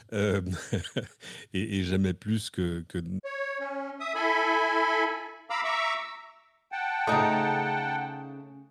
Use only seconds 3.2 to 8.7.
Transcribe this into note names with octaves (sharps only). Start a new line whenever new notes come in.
C#5
C#4
E5 D#6
E4 A4 E5 G#5 B5
F5 A#5 B5 D6 E6
E5 A#5 C#6 D6 E6
F#5 G5 A5
C#3 F3 A3 D#4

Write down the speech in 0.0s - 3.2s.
Euh, et, jamais plus que, que